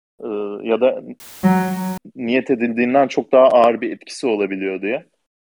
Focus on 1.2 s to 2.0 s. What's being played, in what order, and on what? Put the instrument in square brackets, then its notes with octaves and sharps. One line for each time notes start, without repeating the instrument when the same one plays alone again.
[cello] F#3